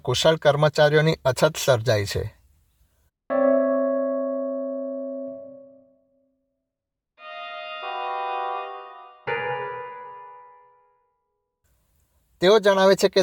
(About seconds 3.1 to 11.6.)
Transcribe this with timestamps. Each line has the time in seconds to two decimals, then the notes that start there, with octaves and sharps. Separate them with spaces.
3.30 C4 C#5 D5 E5
7.20 D#5 F5
7.82 F#4 G4 B4
9.27 G#4 A#4 B4 D5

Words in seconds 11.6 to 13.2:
તેઓ જણાવે છે કે